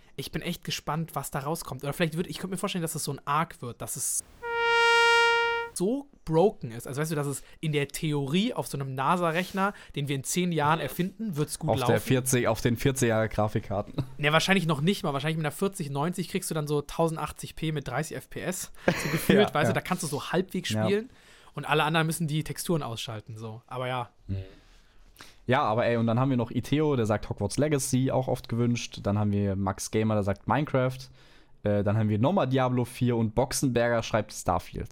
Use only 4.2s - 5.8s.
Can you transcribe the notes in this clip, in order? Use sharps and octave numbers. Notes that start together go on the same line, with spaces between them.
A#4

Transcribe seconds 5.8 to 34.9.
so broken ist. Also weißt du, dass es in der Theorie auf so einem NASA-Rechner, den wir in zehn Jahren erfinden, wird es gut auf, der laufen. 40, auf den 40er Grafikkarten. Ne, wahrscheinlich noch nicht mal. Wahrscheinlich mit einer 4090 kriegst du dann so 1080p mit 30 FPS. So gefühlt, Ja, weißt ja. du, da kannst du so halbwegs Ja. spielen. Und alle anderen müssen die Texturen ausschalten. So. Aber ja, Ja, aber ey, und dann haben wir noch Iteo, der sagt Hogwarts Legacy, auch oft gewünscht. Dann haben wir Max Gamer, der sagt Minecraft. Äh, dann haben wir nochmal Diablo 4 und Boxenberger schreibt Starfield.